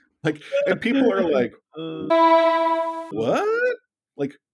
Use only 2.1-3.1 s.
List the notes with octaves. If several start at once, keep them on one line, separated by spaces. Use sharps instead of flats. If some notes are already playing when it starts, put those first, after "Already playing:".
Already playing: E4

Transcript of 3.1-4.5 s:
what? Like,